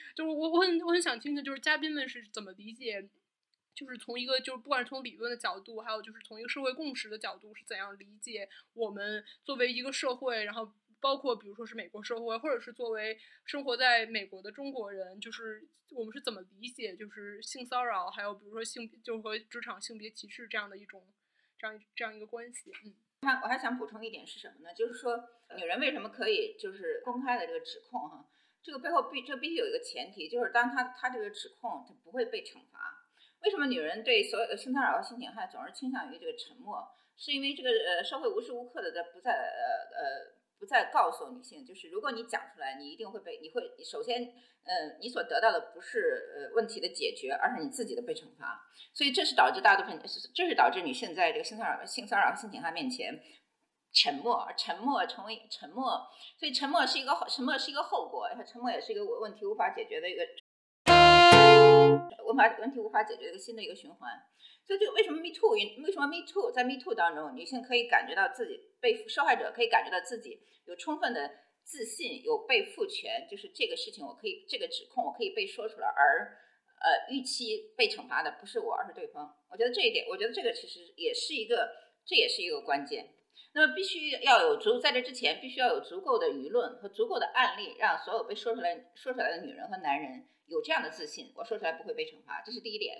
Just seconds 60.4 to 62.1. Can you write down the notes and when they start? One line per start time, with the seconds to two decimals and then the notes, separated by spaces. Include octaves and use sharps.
60.88 D#2 F4
61.32 C#3 A4 B4